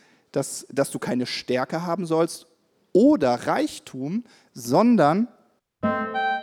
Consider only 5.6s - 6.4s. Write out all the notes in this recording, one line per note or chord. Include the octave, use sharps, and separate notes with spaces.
A3 C4 D#5
G5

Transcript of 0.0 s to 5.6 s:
dass, dass du keine Stärke haben sollst oder Reichtum, sondern